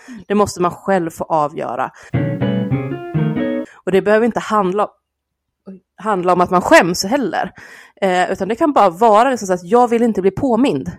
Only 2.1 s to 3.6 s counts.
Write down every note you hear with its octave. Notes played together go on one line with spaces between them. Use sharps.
B2 D3 D#3 F#3 C#4
B2 F#3 G3 A3 C#4 B4
C3 C4 C#4 G#4
F4
D#3 F3 A3 A#4
B3 D#4 E4 A4 C#5